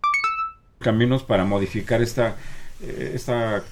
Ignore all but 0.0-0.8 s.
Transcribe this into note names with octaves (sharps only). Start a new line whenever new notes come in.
D6
C#7
E6